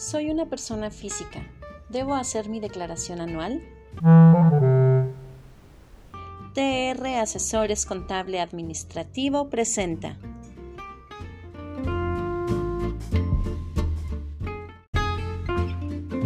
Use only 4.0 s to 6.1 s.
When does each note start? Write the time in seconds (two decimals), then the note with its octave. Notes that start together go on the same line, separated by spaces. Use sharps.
4.02 E3
4.33 F3
4.42 E3
4.51 D3
4.60 C3